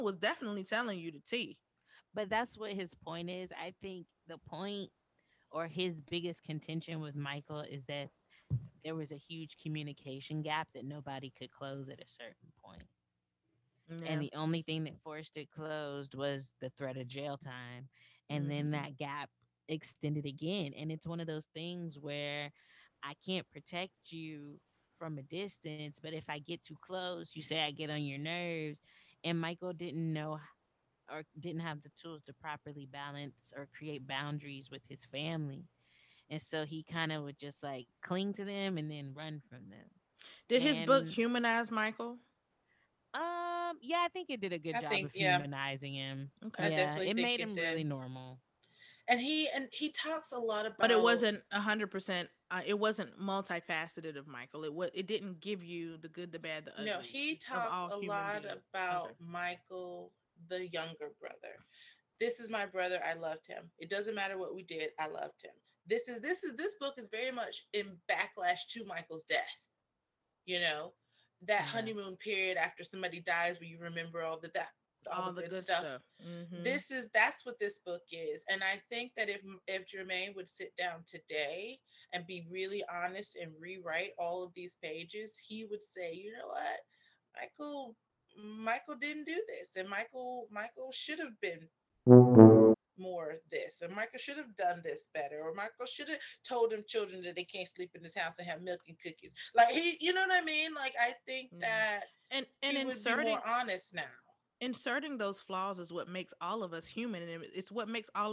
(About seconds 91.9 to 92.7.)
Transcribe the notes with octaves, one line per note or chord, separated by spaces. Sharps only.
B2
A2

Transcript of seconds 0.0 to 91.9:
was definitely telling you the tea. But that's what his point is. I think the point or his biggest contention with Michael is that there was a huge communication gap that nobody could close at a certain point. And the only thing that forced it closed was the threat of jail time. And then Mhm. that gap extended again. And it's one of those things where I can't protect you from a distance, but if I get too close, you say I get on your nerves. And Michael didn't know or didn't have the tools to properly balance or create boundaries with his family. And so he kind of would just like cling to them and then run from them. Did his book humanize Michael? Um, yeah, I think it did a good I job think- of yeah. humanizing him. Okay. Yeah, it made it him did. really normal. And he and he talks a lot about But it wasn't a hundred percent. Uh, it wasn't multifaceted of Michael. It was. It didn't give you the good, the bad, the ugly. No, he talks a lot beings. about Okay. Michael, the younger brother. This is my brother. I loved him. It doesn't matter what we did. I loved him. This is this is this book is very much in backlash to Michael's death. You know, that Yeah. honeymoon period after somebody dies where you remember all the that all, the, good, stuff. Mhm. This is that's what this book is. And I think that if if Jermaine would sit down today and be really honest and rewrite all of these pages, he would say, you know what? Michael Michael didn't do this and Michael Michael should have been